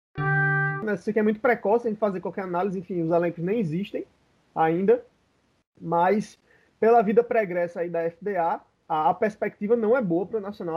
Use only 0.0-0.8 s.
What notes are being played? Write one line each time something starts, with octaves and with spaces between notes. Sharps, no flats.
D3 G4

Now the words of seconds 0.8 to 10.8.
Né? Sei que é muito precoce gente fazer qualquer análise, enfim, os elencos nem existem ainda. Mas pela vida pregressa aí da FDA, a, a perspectiva não é boa para o Nacional